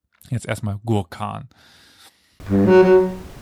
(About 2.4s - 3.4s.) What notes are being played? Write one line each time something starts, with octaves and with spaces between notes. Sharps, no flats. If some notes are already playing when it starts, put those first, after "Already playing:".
G2
F#3
F#3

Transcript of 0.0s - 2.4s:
Jetzt erstmal Gurkhan.